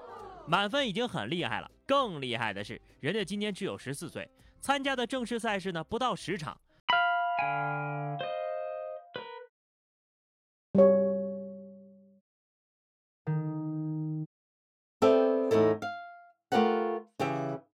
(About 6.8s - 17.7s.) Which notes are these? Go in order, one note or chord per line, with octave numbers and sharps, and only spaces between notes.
F5 B5
D3 G5 G#5
C5 D#5
A#4 B4
G3 C#5
D#3
B3 C4 G4 A4 D5 E5
E2 A2 D#4 E4 A4
F5
A3 F4 G4 A#4 B4 F#5
C#3 E3 G4 E5